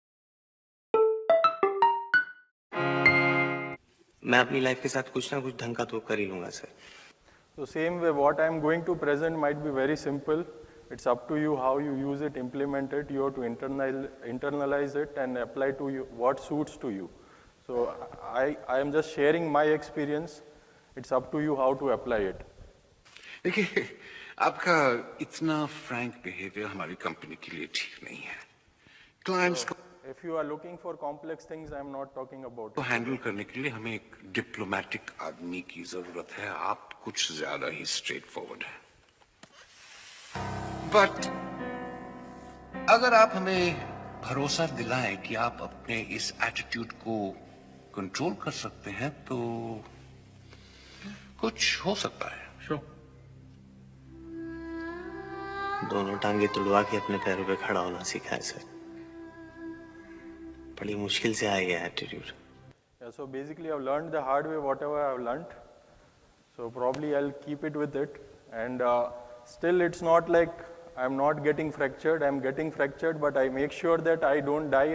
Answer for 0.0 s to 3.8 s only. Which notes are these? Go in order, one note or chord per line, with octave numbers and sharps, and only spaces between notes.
A4
E5
E6
G4
A#5
F#6
C#3 F3 G#3
C7